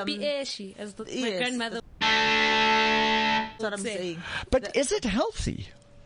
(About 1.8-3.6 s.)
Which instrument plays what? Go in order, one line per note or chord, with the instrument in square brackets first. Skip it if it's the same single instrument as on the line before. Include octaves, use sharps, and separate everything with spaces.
[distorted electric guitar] A3 D4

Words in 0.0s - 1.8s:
um, be ashy, as the, my yes, grandmother